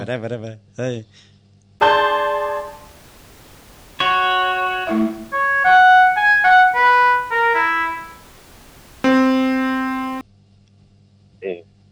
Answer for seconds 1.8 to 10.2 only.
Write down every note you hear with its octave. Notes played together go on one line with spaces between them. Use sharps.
G#4 D5 A5 C6 G6
F#4 C#5
A3 E4 E5
C#5
F#5
G#5
F#5
B4
A#4
E4
C4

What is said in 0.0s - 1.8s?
Pará, pará, pará.